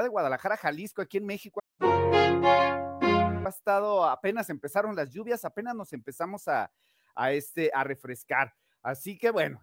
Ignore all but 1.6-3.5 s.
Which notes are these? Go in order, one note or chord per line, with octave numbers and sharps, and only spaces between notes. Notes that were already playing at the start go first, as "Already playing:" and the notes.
F#2 C#3 F3 F#4 A#4
F4 G#4
C#4 F4
F#2 F3 G#3 C#4 F4